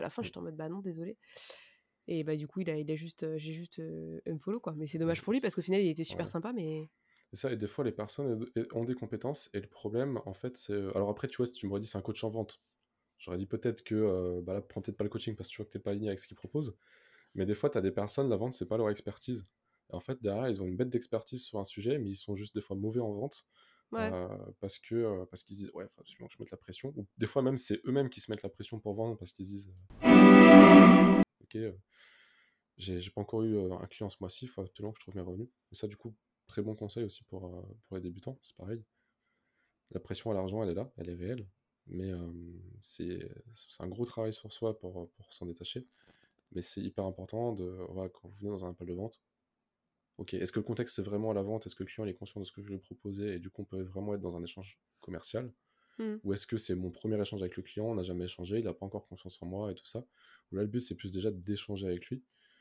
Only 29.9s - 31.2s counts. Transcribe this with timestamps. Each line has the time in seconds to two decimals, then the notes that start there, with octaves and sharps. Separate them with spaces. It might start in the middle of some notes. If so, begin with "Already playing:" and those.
30.02 F#3 G3 B3 D4 E4 G4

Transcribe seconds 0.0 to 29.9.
À la fin, j'étais en mode, bah non, désolé. Et bah, du coup, il a, il a juste, euh, j'ai juste euh, unfollow, quoi. Mais c'est dommage pour lui, parce qu'au final, il était super Ouais. sympa, mais. Et ça, et des fois, les personnes ont des compétences, et le problème, en fait, c'est... Alors après, tu vois, si tu m'aurais dit c'est un coach en vente, j'aurais dit peut-être que, euh, bah là, prends peut-être pas le coaching parce que tu vois que t'es pas aligné avec ce qu'ils proposent. Mais des fois, tu as des personnes, la vente, c'est pas leur expertise. Et en fait, derrière, ils ont une bête d'expertise sur un sujet, mais ils sont juste des fois mauvais en vente. Ouais. euh, parce que euh, parce qu'ils disent ouais faut absolument que je mette la pression ou des fois même c'est eux-mêmes qui se mettent la pression pour vendre parce qu'ils disent